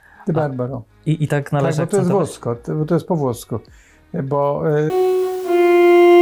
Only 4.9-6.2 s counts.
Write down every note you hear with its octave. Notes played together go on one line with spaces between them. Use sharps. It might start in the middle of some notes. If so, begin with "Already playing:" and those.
Already playing: F#4
F4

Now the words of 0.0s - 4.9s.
De Barbaro. I, i tak należy tak, bo to jest włosko, bo to jest po włosku. Bo